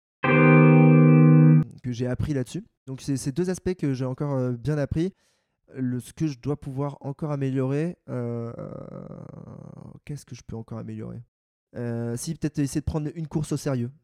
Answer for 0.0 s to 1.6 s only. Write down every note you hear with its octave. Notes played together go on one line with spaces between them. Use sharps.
D#3 B3 G4 C5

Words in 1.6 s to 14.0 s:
que j'ai appris là-dessus. Donc c'est ces deux aspects que j'ai encore bien appris. Le, ce que je dois pouvoir encore améliorer, qu'est-ce que je peux encore améliorer? Euh, si, peut-être essayer de prendre une course au sérieux.